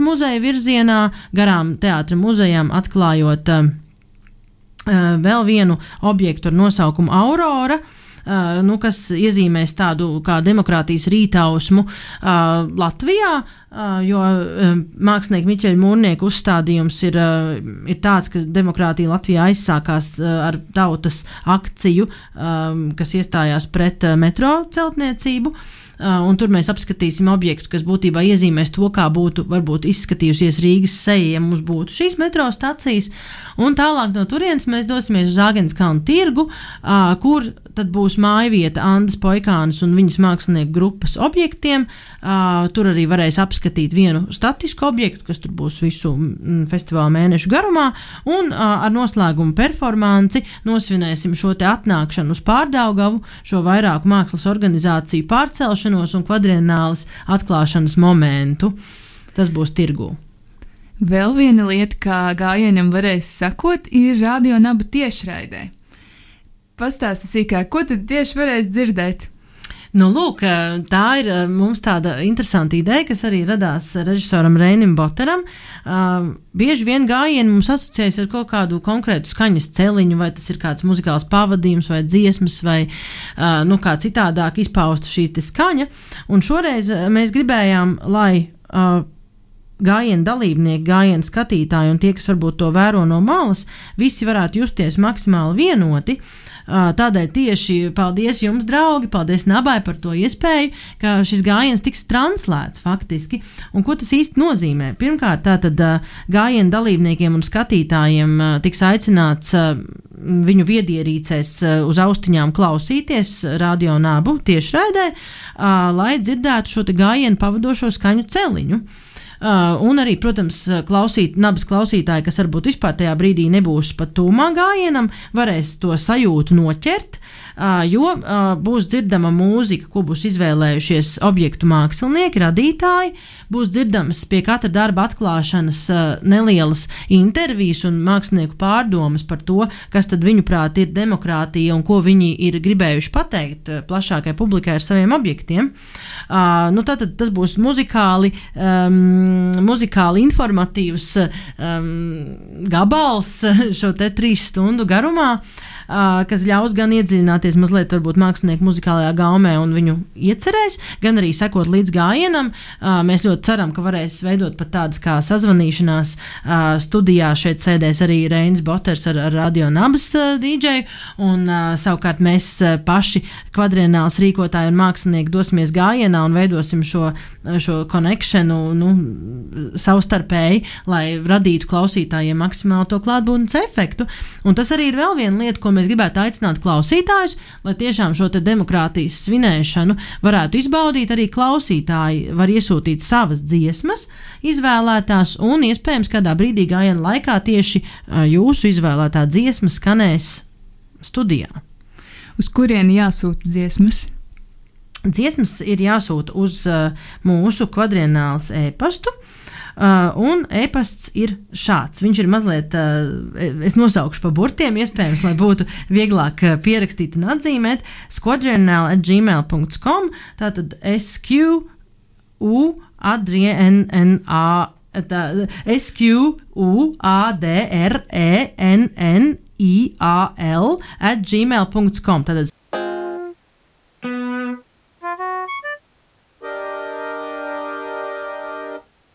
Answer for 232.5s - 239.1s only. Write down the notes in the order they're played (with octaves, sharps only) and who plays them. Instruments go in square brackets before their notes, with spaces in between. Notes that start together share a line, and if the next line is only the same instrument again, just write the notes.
[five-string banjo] G#3 C4 [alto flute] F4
[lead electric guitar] B3
[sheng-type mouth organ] F4
F#4
C#6
D5
[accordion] D4 G4 A#4 D#5